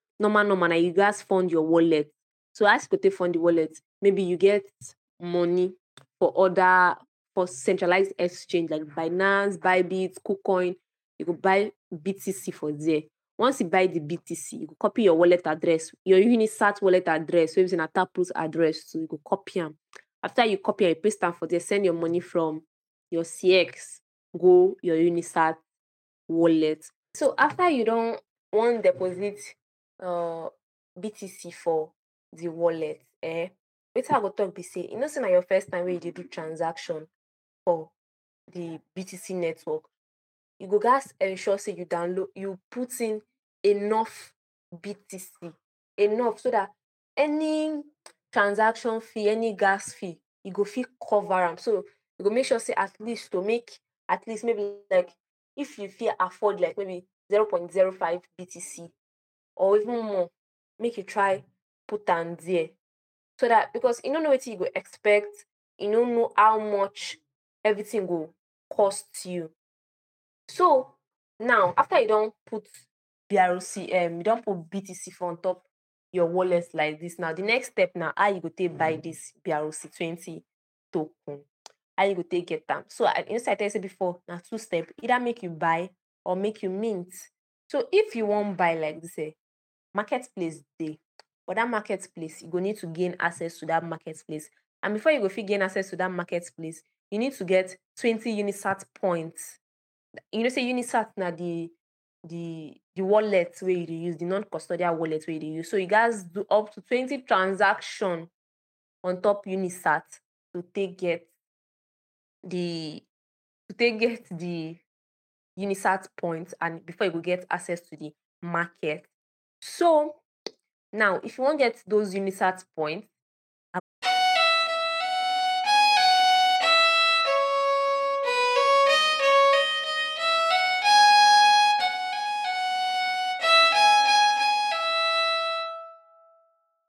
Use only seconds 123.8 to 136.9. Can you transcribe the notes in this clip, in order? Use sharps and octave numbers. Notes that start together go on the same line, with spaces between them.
F#5
E5
E5
F#5
G#5
F#5
E5
C#5
B4
C#5
D#5
C#5
D#5
D#5
E5
F#5
G#5
F#5
G#5
F#5
E5
G#5
G#5
G#5
E5